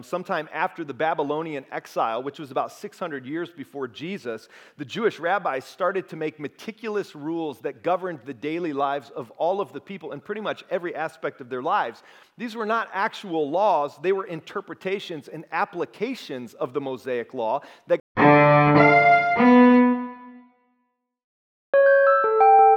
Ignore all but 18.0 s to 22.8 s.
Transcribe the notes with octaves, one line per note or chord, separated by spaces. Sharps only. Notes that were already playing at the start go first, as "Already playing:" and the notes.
D3
F5
B3
C#5
G6
E6
A4
G5
A4